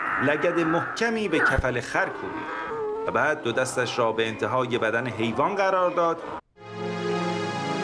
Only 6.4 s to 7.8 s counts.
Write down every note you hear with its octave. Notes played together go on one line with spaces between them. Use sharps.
A2 F3 G#4
C#3 E3 G3 G#4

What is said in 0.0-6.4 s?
لگد محکمی به کفل خر کوبید و بعد دو دستش را به انتهای بدن حیوان قرار داد